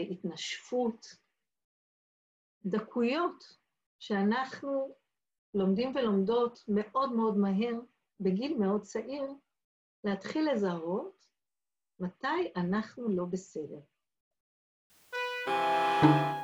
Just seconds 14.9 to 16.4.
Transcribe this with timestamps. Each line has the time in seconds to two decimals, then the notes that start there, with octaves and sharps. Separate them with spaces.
15.13 B4
15.47 C3 E3 F3 G#5
16.02 D3 D4 D#4